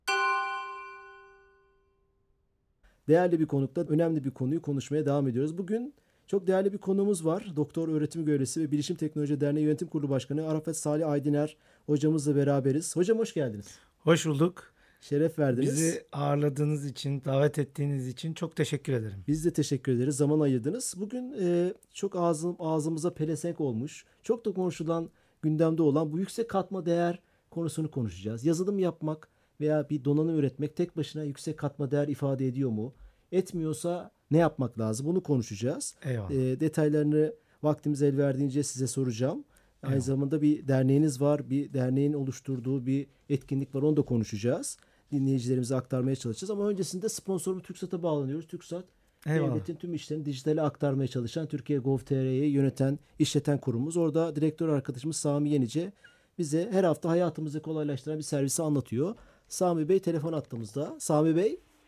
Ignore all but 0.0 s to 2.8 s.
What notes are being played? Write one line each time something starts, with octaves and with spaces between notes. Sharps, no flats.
G4 G5 C6 F#6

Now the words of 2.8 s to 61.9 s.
değerli bir konukla önemli bir konuyu konuşmaya devam ediyoruz. Bugün çok değerli bir konuğumuz var. Doktor öğretim görevlisi ve Bilişim Teknoloji Derneği Yönetim Kurulu Başkanı Arafat Salih Aydiner hocamızla beraberiz. Hocam hoş geldiniz. Hoş bulduk. Şeref verdiniz. Bizi ağırladığınız için, davet ettiğiniz için çok teşekkür ederim. Biz de teşekkür ederiz. Zaman ayırdınız. Bugün e, çok ağzım, ağzımıza pelesenk olmuş, çok da konuşulan, gündemde olan bu yüksek katma değer konusunu konuşacağız. Yazılım yapmak veya bir donanım üretmek tek başına yüksek katma değer ifade ediyor mu? Etmiyorsa ne yapmak lazım? Bunu konuşacağız. Eyvallah. E, detaylarını vaktimiz el verdiğince size soracağım. Aynı zamanda bir derneğiniz var. Bir derneğin oluşturduğu bir etkinlik var. Onu da konuşacağız. Dinleyicilerimize aktarmaya çalışacağız. Ama öncesinde sponsorum TürkSat'a bağlanıyoruz. TürkSat Eyvallah. devletin tüm işlerini dijitale aktarmaya çalışan Türkiye Gov.tr'yi yöneten, işleten kurumumuz. Orada direktör arkadaşımız Sami Yenice bize her hafta hayatımızı kolaylaştıran bir servisi anlatıyor. Sami Bey telefon attığımızda. Sami Bey.